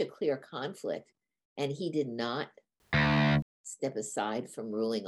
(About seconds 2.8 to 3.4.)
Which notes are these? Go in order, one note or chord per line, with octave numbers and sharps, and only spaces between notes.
D2